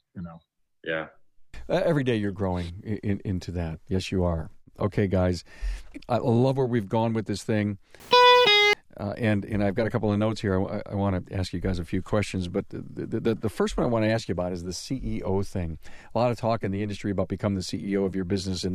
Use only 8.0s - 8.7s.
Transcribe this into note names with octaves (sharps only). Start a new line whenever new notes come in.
B4
G#4